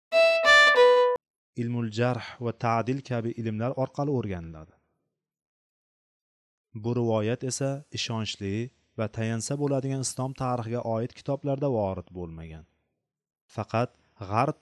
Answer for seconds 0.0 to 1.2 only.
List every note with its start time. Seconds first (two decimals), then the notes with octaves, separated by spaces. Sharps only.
0.13 E5
0.45 D5
0.76 B4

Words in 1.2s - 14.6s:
ilmul jarh va ta'dil kabi ilmlar orqali o'rganiladi. Bu rivoyat esa ishonchli va tayansa bo'ladigan islom tarixiga oid kitoblarda vorid bo'lmagan. Faqat g'arb